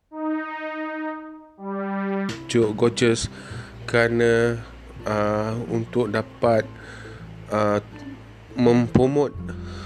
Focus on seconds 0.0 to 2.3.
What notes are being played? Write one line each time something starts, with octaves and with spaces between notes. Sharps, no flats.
D#4
G3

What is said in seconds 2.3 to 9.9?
Joke Gorgeous kerana uh, untuk dapat uh, mempromot